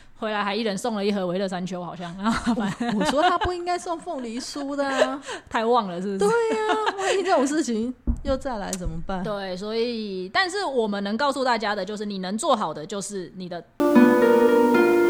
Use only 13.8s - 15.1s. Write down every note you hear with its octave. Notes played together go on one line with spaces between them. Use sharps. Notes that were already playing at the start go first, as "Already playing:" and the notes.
Already playing: D4 F4
B3
A#4
A#4
F4